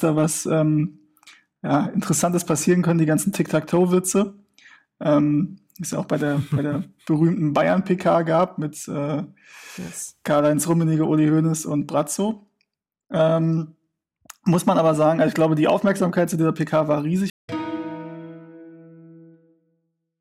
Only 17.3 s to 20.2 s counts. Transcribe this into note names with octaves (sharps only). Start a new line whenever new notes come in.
E3 D#4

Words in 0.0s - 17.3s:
da was ähm, ja, Interessantes passieren können, die ganzen Tic-Tac-Toe-Witze. Ähm, ist ja auch bei der, bei der berühmten Bayern-PK gab mit äh, yes. Karl-Heinz Rummenigge, Uli Hoeneß und Brazzo. Ähm, muss man aber sagen, also ich glaube, die Aufmerksamkeit zu dieser PK war riesig.